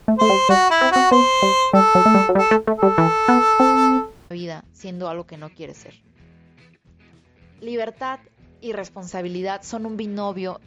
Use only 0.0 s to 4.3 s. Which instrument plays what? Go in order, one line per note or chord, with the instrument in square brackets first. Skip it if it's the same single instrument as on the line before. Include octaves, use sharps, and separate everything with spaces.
[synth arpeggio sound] A3
[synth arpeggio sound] A3 [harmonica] C5
[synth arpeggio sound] G3
[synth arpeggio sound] G3 [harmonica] F#4
[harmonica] E4
[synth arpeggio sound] C4
[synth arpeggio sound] C4 [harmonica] F#4
[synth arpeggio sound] B3 [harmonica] C5
[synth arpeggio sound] G3
[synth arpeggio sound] G3 [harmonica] A4
[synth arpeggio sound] F#3
A3
G3
F#3
[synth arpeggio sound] G3 [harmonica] A4
[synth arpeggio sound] A3
A3
[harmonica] A4
[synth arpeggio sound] G3
E3
B3
C4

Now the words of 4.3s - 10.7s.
vida siendo algo que no quieres ser. Libertad y responsabilidad son un binomio